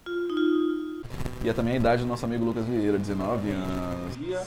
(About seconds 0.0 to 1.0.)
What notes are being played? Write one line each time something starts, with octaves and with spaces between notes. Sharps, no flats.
F4
D#4
F4